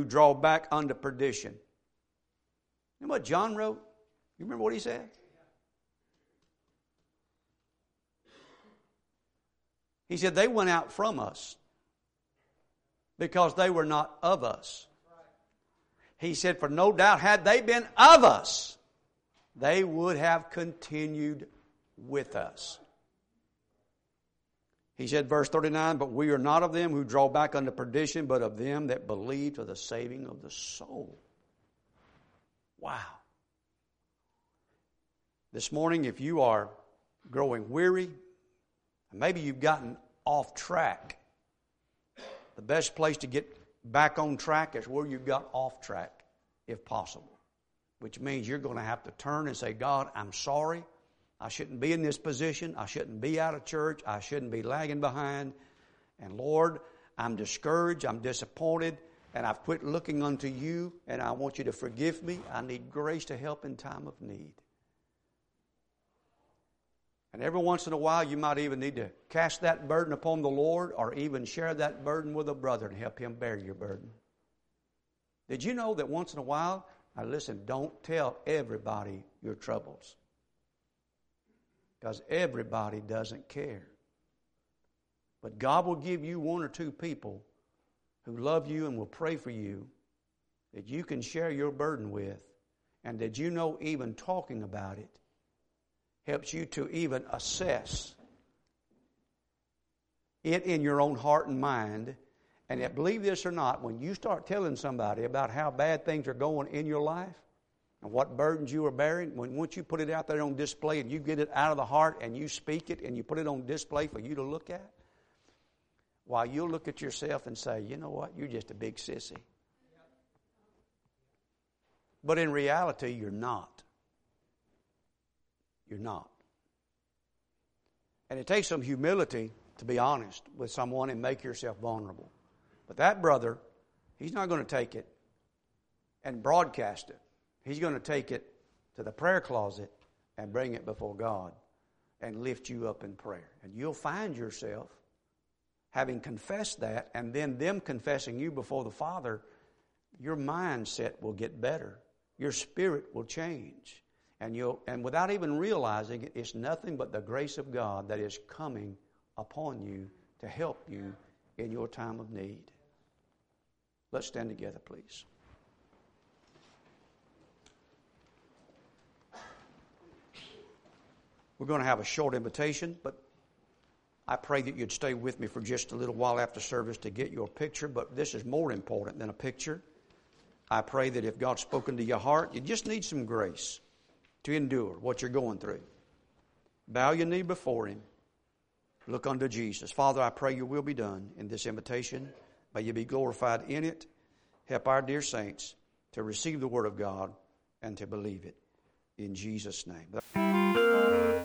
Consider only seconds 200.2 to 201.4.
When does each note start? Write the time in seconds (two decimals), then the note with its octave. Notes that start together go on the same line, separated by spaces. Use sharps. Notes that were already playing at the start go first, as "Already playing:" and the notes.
200.36 G3 E4
200.53 F4
200.75 A#3 C4 A#4 F5
200.92 G#3
201.09 F2